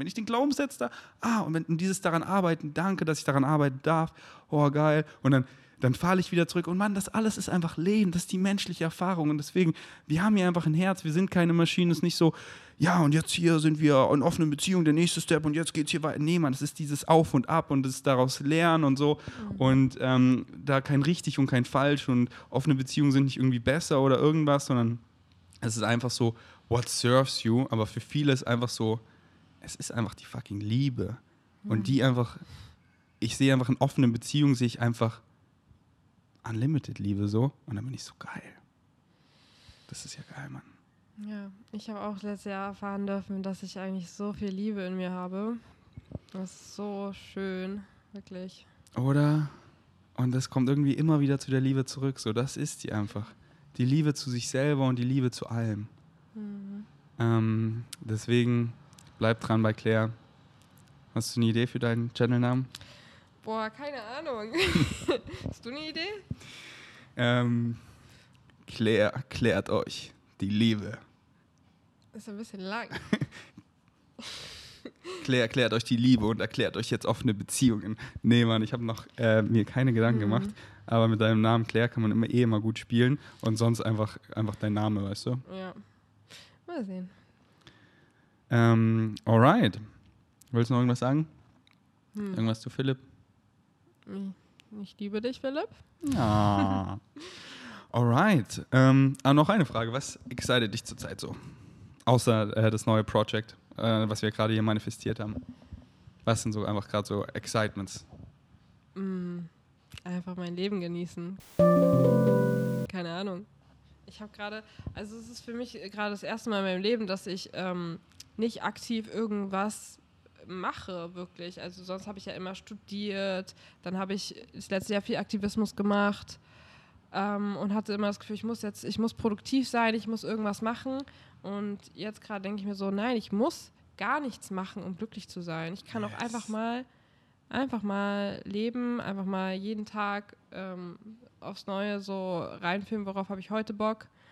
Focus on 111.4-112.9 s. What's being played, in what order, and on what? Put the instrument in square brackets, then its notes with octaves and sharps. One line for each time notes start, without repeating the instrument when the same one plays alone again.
[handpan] F3 D5
C#4
C5
C3
C5
B4
A3
G3 B4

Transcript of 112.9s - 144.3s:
Keine Ahnung. Ich habe gerade, also es ist für mich gerade das erste Mal in meinem Leben, dass ich ähm, nicht aktiv irgendwas mache, wirklich. Also sonst habe ich ja immer studiert, dann habe ich das letzte Jahr viel Aktivismus gemacht. ähm, und hatte immer das Gefühl, ich muss jetzt, ich muss produktiv sein, ich muss irgendwas machen. Und jetzt gerade denke ich mir so, nein, ich muss gar nichts machen, um glücklich zu sein. Ich kann yes. auch einfach mal, einfach mal leben, einfach mal jeden Tag ähm, aufs Neue so reinfilmen, worauf habe ich heute Bock